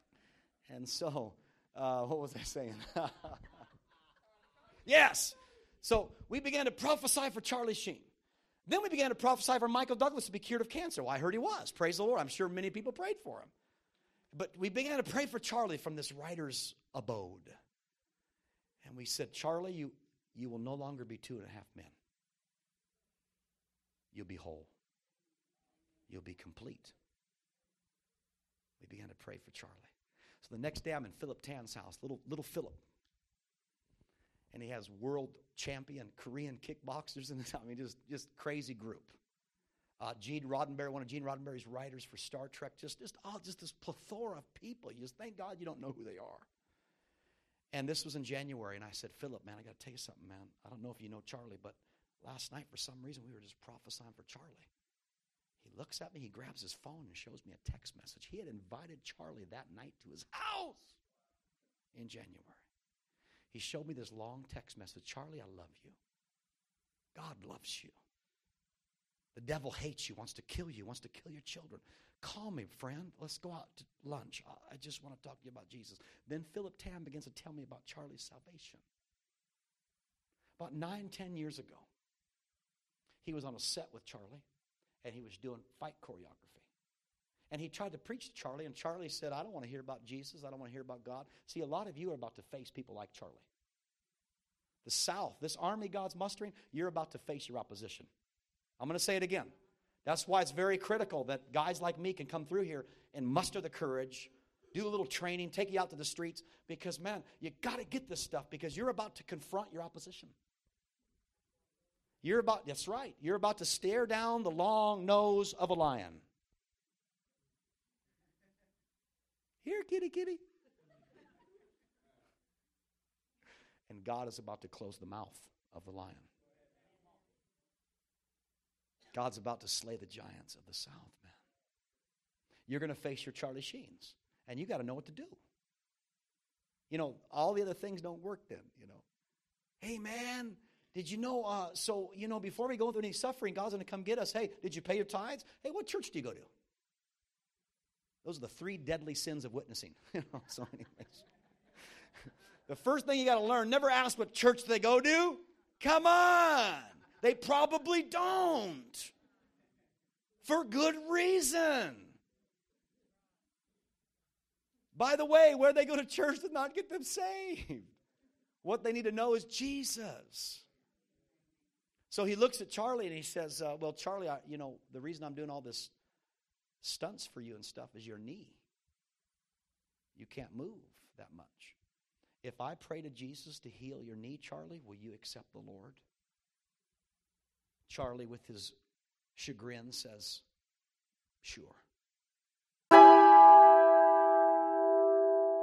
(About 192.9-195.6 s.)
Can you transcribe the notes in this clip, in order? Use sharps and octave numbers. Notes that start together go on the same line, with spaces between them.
E4 G4 G#5 B5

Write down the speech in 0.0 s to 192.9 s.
And so, uh, what was I saying? yes. So we began to prophesy for Charlie Sheen. Then we began to prophesy for Michael Douglas to be cured of cancer. Well, I heard he was. Praise the Lord. I'm sure many people prayed for him. But we began to pray for Charlie from this writer's abode. And we said, Charlie, you, you will no longer be two and a half men. You'll be whole. You'll be complete. We began to pray for Charlie. So the next day I'm in Philip Tan's house, little, little Philip. And he has world champion Korean kickboxers in the I mean, just, just crazy group. Uh, Gene Roddenberry, one of Gene Roddenberry's writers for Star Trek, just, just, oh, just this plethora of people. You just thank God you don't know who they are. And this was in January, and I said, Philip, man, I got to tell you something, man. I don't know if you know Charlie, but last night, for some reason, we were just prophesying for Charlie. He looks at me, he grabs his phone and shows me a text message. He had invited Charlie that night to his house in January. He showed me this long text message Charlie, I love you. God loves you. The devil hates you, wants to kill you, wants to kill your children. Call me, friend. Let's go out to lunch. I just want to talk to you about Jesus. Then Philip Tan begins to tell me about Charlie's salvation. About nine, ten years ago, he was on a set with Charlie, and he was doing fight choreography. And he tried to preach to Charlie, and Charlie said, I don't want to hear about Jesus. I don't want to hear about God. See, a lot of you are about to face people like Charlie. The South, this army God's mustering, you're about to face your opposition. I'm going to say it again. That's why it's very critical that guys like me can come through here and muster the courage, do a little training, take you out to the streets, because, man, you got to get this stuff because you're about to confront your opposition. You're about, that's right, you're about to stare down the long nose of a lion. Here, kitty, kitty. And God is about to close the mouth of the lion. God's about to slay the giants of the South, man. You're going to face your Charlie Sheens, and you got to know what to do. You know, all the other things don't work then, you know. Hey, man, did you know? Uh, so, you know, before we go through any suffering, God's going to come get us. Hey, did you pay your tithes? Hey, what church do you go to? Those are the three deadly sins of witnessing. so, anyways. the first thing you got to learn never ask what church they go to. Come on. They probably don't. For good reason. By the way, where they go to church does not get them saved. What they need to know is Jesus. So he looks at Charlie and he says, uh, Well, Charlie, I, you know, the reason I'm doing all this stunts for you and stuff is your knee. You can't move that much. If I pray to Jesus to heal your knee, Charlie, will you accept the Lord? Charlie, with his chagrin, says, Sure.